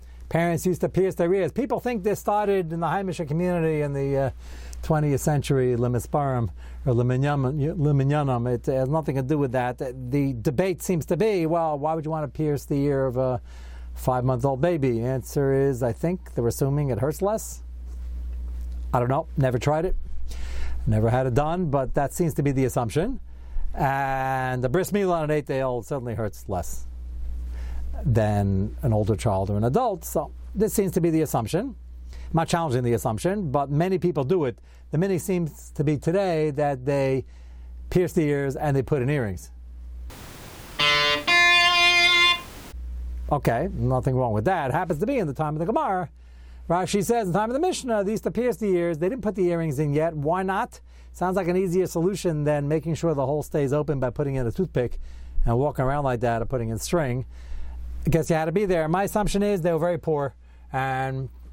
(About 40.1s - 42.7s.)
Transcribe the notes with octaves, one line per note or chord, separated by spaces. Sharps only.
D3
F4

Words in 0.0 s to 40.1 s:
parents used to pierce their ears. People think this started in the Haimisha community in the uh, 20th century, Lemisparim or Leminyanam. It has nothing to do with that. The debate seems to be, well, why would you want to pierce the ear of a five-month-old baby? The answer is, I think they're assuming it hurts less. I don't know. Never tried it. Never had it done, but that seems to be the assumption. And the bris milah on an eight-day-old certainly hurts less than an older child or an adult. So this seems to be the assumption. I'm not challenging the assumption, but many people do it. The many seems to be today that they pierce the ears and they put in earrings.